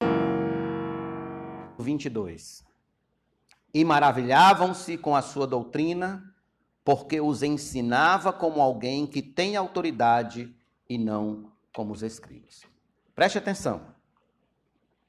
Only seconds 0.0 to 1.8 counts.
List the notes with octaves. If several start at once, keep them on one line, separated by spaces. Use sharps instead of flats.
C#2 F#2 E3 A#3